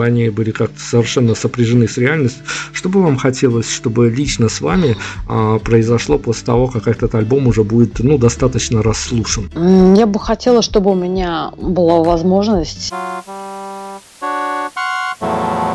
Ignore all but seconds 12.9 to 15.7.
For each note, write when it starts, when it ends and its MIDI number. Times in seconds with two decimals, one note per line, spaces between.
12.91 13.19 54
12.91 13.19 65
13.27 13.97 55
14.22 14.67 62
14.22 14.67 66
14.22 14.67 73
14.77 15.12 78
14.77 15.12 84
14.77 15.12 85
14.77 15.12 89
15.22 15.72 40
15.22 15.72 45
15.22 15.72 53
15.22 15.72 54
15.22 15.72 57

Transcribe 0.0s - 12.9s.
они были как-то совершенно сопряжены с реальностью, что бы вам хотелось, чтобы лично с вами а, произошло после того, как этот альбом уже будет, ну, достаточно расслушан? Я бы хотела, чтобы у меня была возможность